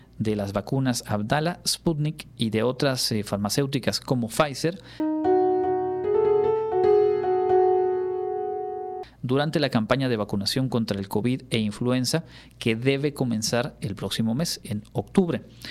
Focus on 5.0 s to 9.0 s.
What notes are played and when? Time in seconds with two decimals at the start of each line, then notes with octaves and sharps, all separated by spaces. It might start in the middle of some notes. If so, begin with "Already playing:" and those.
Already playing: D#4
5.24 F#4
5.64 F#4
6.04 G#4
6.14 A4
6.25 G#4
6.44 A4
6.72 F#4
6.84 G#4
7.23 F#4
7.49 F#4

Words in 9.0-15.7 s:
durante la campaña de vacunación contra el COVID e influenza que debe comenzar el próximo mes, en octubre.